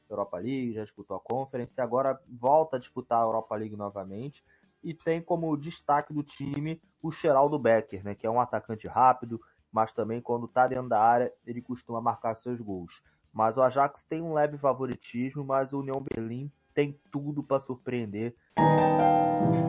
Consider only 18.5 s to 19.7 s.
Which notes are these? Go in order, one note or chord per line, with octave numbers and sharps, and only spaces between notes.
D#3 G3 B3 D#4 G#5 A#5
G5 A5
F5 G5
C3 E3 G3